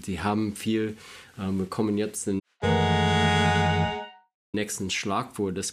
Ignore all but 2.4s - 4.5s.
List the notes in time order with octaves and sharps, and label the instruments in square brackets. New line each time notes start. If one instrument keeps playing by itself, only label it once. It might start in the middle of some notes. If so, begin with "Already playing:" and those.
[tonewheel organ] F#2 D#3 E3 [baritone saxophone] G#3 [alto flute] A3 [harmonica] F#5 A#5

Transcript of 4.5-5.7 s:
nächsten Schlagwort, das